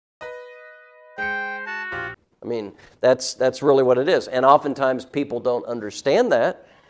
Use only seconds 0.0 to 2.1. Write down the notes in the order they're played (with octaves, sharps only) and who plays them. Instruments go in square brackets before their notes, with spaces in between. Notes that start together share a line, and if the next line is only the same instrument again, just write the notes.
[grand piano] B4 D#5
[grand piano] G#3 C#7 [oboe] C5 [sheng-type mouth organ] G5
[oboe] F#4 [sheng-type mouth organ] A5
[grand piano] A#1 G4 F6 [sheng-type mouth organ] F4